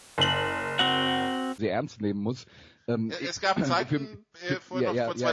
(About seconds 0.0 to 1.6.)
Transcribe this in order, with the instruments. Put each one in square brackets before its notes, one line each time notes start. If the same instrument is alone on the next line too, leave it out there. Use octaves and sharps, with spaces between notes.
[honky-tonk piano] F#1 F#7
[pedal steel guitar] C4 F#4 F#5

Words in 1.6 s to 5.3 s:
sie ernst nehmen muss. Ähm, es gab Zeiten für, äh, vor, ja, ja, vor zwei,